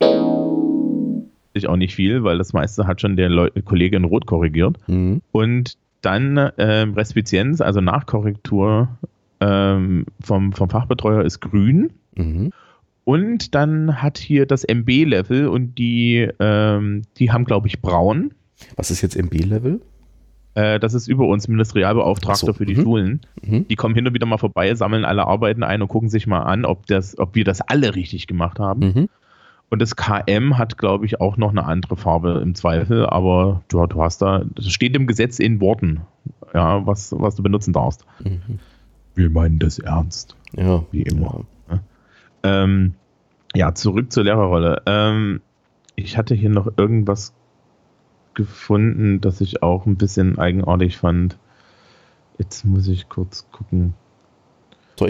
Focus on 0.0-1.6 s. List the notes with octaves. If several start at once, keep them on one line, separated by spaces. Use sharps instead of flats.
E3 G#3 A3 B3 C#4 D#4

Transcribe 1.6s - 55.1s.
ich auch nicht viel, weil das meiste hat schon der Leu Kollege in Rot korrigiert. Mhm. Und dann ähm, Respizienz, also Nachkorrektur ähm, vom, vom Fachbetreuer ist grün. Mhm. Und dann hat hier das MB-Level und die, ähm, die haben, glaube ich, braun. Was ist jetzt MB-Level? Äh, das ist über uns Ministerialbeauftragter so. für die mhm. Schulen. Mhm. Die kommen hin und wieder mal vorbei, sammeln alle Arbeiten ein und gucken sich mal an, ob, das, ob wir das alle richtig gemacht haben. Mhm. Und das KM hat, glaube ich, auch noch eine andere Farbe im Zweifel, aber du, du hast da, das steht im Gesetz in Worten, ja, was, was du benutzen darfst. Mhm. Wir meinen das ernst. Ja. Wie immer. Ja, ähm, ja zurück zur Lehrerrolle. Ähm, ich hatte hier noch irgendwas gefunden, das ich auch ein bisschen eigenartig fand. Jetzt muss ich kurz gucken. Soll